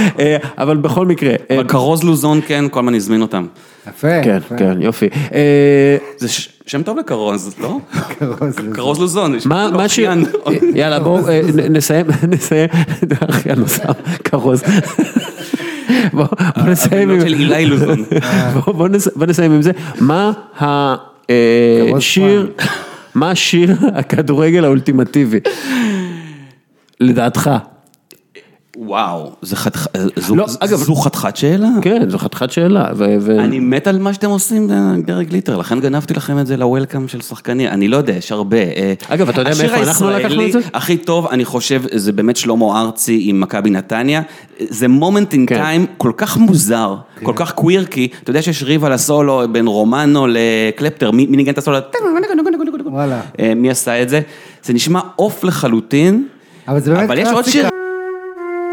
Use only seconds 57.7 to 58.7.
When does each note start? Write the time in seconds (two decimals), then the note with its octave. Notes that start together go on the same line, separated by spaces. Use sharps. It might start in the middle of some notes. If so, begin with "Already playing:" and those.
Already playing: F#4
58.36 F4